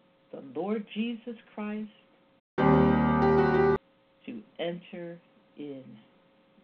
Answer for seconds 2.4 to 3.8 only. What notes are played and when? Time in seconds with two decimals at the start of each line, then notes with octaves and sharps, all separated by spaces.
2.58 D#2 D#3 G3 C4 G4
3.22 G4
3.38 F#4
3.54 G4